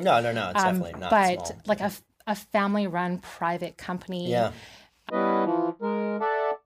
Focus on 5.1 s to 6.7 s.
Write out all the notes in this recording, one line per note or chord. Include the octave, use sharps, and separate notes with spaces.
G3 B3 C#4 E4 B4 D#5
E3 F3
G#3 A#4
A4 D5 E5 F#5 A5